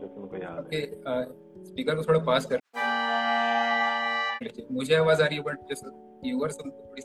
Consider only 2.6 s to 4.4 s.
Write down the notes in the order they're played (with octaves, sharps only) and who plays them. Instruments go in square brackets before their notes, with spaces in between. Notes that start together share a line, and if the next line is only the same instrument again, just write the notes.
[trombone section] A#3 [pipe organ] D5 G5 B5 [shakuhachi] G#5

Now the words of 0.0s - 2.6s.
जो कि मुझे याद है। स्पीकर को थोड़ा पास कर